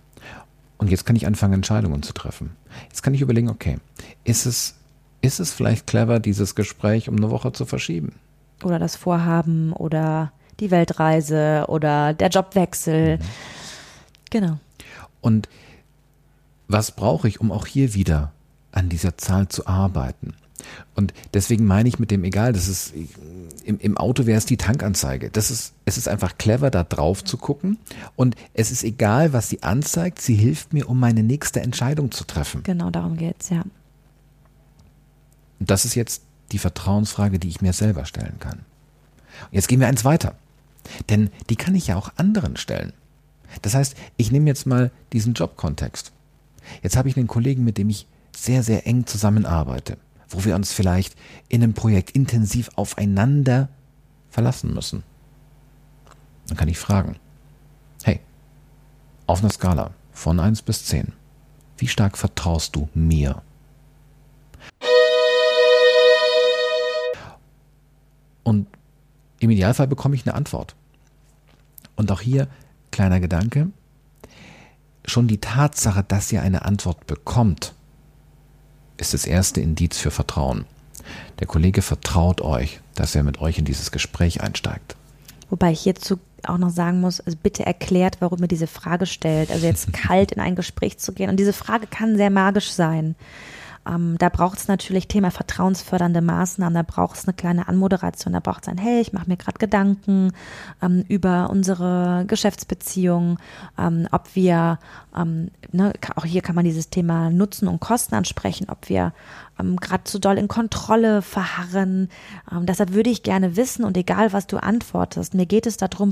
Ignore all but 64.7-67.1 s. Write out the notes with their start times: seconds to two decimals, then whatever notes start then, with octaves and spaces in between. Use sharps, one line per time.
64.84 B4 D#5